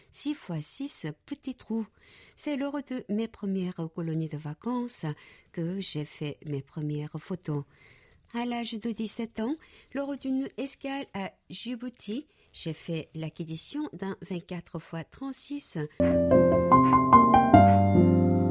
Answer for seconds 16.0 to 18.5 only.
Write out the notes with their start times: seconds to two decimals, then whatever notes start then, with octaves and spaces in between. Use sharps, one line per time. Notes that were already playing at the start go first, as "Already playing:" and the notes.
Already playing: F2 D5
16.11 D5
16.31 C3 F3 C5
16.52 C5
16.72 C3 C6
16.93 C6
17.13 A#3 C6
17.34 G5
17.53 G2 F5
17.95 F3 C4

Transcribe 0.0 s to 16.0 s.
6 x 6 petits trous. C'est lors de mes premières colonies de vacances que j'ai fait mes premières photos. À l'âge de 17 ans, lors d'une escale à Djibouti, j'ai fait l'acquisition d'un 24 x 36